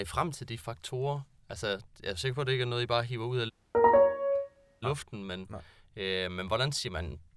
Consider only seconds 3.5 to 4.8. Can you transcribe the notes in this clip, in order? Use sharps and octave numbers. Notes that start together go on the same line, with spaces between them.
A#4
A#5
C#5